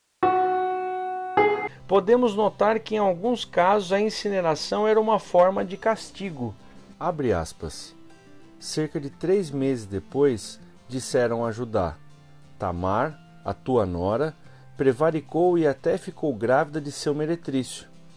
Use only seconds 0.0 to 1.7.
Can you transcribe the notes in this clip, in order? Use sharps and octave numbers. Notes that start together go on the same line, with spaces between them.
F#4
G#4